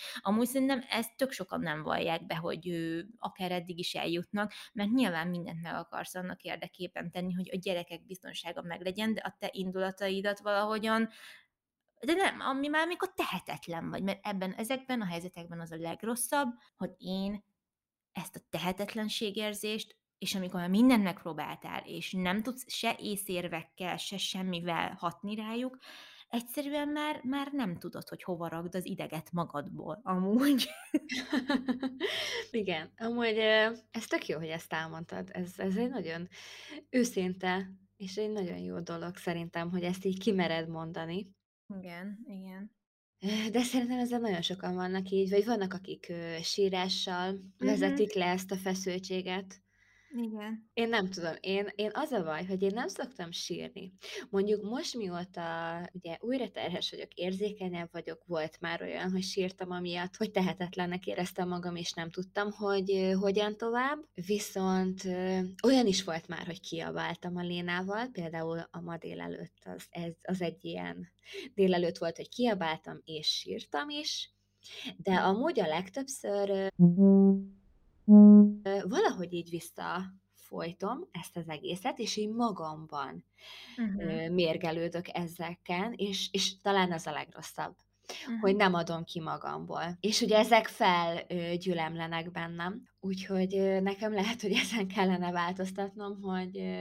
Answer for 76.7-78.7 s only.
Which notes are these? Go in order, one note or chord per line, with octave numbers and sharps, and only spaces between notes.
F3
G3
G#3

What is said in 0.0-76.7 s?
Amúgy szerintem ezt tök sokan nem vallják be, hogy ő, akár eddig is eljutnak, mert nyilván mindent meg akarsz annak érdekében tenni, hogy a gyerekek biztonsága meglegyen, de a te indulataidat valahogyan de nem, ami már mikor tehetetlen vagy, mert ebben, ezekben a helyzetekben az a legrosszabb, hogy én ezt a tehetetlenségérzést, és amikor már mindent megpróbáltál, és nem tudsz se észérvekkel, se semmivel hatni rájuk, egyszerűen már, már nem tudod, hogy hova ragd az ideget magadból, amúgy. Igen, amúgy ez tök jó, hogy ezt elmondtad. Ez, ez egy nagyon őszinte, és egy nagyon jó dolog szerintem, hogy ezt így kimered mondani. Igen, igen. De szerintem ezzel nagyon sokan vannak így, vagy vannak, akik sírással uh-huh. vezetik le ezt a feszültséget. Igen. Én nem tudom, én, én az a baj, hogy én nem szoktam sírni. Mondjuk most mióta ugye újra terhes vagyok, érzékenyebb vagyok, volt már olyan, hogy sírtam amiatt, hogy tehetetlennek éreztem magam, és nem tudtam, hogy hogyan tovább. Viszont olyan is volt már, hogy kiabáltam a Lénával, például a ma délelőtt az, ez, az egy ilyen délelőtt volt, hogy kiabáltam és sírtam is, de amúgy a legtöbbször